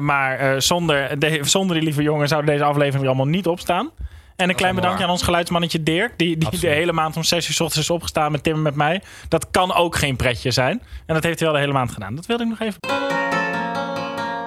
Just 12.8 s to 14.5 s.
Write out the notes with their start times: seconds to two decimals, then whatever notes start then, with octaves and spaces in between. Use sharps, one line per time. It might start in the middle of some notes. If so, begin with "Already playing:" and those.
12.84 C5
12.89 C#4 B4
13.10 F3 A#4
13.32 F3 A4
13.53 A#3
13.75 C#4
13.96 F3
14.17 A#3